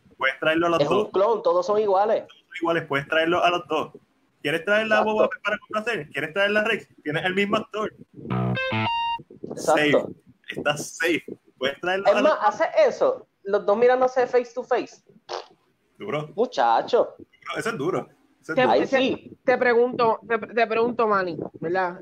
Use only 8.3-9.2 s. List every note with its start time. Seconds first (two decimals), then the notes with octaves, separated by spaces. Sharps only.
8.31 B1
8.57 C5
8.72 A2
8.86 A#5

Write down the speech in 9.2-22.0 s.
Safe. Estás safe. Puedes traerlo. Es más, hace eso. Los dos mirándose face to face. Duro. Muchacho. Eso es duro. te, sí. te, pregunto, te, pregunto, Manny, ¿verdad?